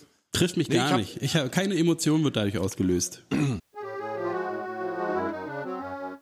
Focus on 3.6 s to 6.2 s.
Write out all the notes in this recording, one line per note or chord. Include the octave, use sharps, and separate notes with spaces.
G#4
A2 G4
A2 G#4
F3 G4
F4
G#3 F#4
A2
A2
F3
G#3
D#4
F#2 E4
D4
F#2 D#4
C#3 D4
F#3 C4
F#2 C#4
F#2